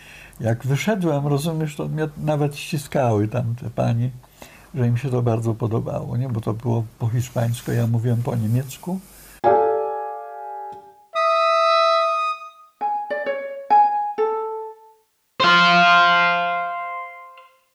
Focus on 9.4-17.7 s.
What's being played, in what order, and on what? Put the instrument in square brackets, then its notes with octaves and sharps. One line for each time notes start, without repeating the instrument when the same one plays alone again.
[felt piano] G4 A4 D5 F5 G#5
[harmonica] E5 [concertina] D#6
[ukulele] G#5
D5
C#5
G#5
A4
[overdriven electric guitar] C5 F5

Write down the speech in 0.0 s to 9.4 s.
Jak wyszedłem, rozumiesz, to mnie nawet ściskały tam te panie, że im się to bardzo podobało, nie? Bo to było po hiszpańsku, ja mówiłem po niemiecku,